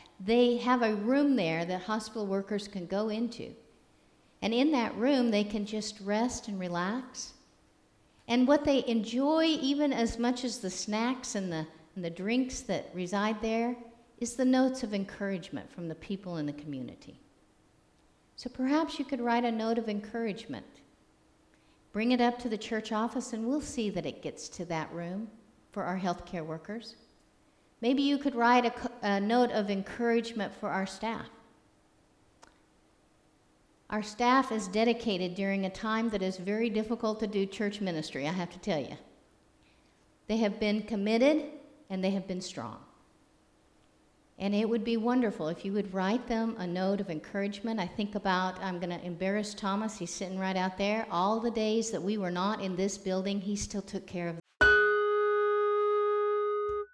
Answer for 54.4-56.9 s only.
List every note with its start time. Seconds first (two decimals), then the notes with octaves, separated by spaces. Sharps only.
54.61 G#4 F#6